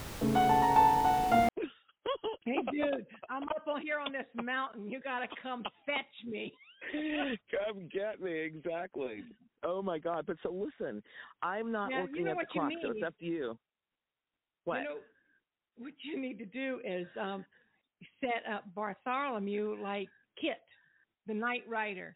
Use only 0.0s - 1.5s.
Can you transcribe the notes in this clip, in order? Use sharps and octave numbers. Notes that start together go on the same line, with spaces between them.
C#3 A3
F#5
A5
A#5
A5
F#5
A#2 F5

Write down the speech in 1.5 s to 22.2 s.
Hey, dude, I'm up on here on this mountain. You got to come fetch me. Come get me, exactly. Oh my God! But so listen, I'm not Now, you looking know at the you clock, so it's up to you. What? You know, what you need to do is um, set up Bartholomew like KITT, the Knight Rider.